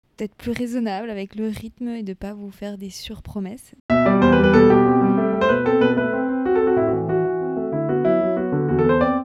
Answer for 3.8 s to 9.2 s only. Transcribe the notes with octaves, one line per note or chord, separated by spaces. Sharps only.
B2 E5
G3 D5
E2 C5
B4
G3
B4
B2 A4
B2 G4
C4
G3
A3
A3
C5
B2 B4
C4 A4
B2 B4
A4
A3 B4
C4
C4
C4 F#4
A4
C4
F#4
A2 E4
F#4
E3
E3 F#4
E3
C4
A3
D3 E4
B3 F#4
F#3 E4
F#3
B3 F#4
D3
E2 F#4
A4
B3 C5
C4 D5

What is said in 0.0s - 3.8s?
d'être plus raisonnable avec le rythme et de pas vous faire des surpromesses.